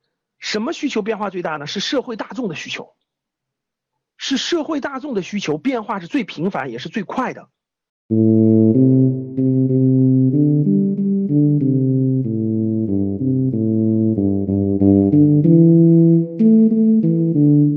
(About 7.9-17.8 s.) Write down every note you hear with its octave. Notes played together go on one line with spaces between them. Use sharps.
A2
C3
C3
C3
D3
G3
G3
D3
C3
A2
G2
C3
A2
G2
G2
G2
D3
E3
A3
A3
E3
D3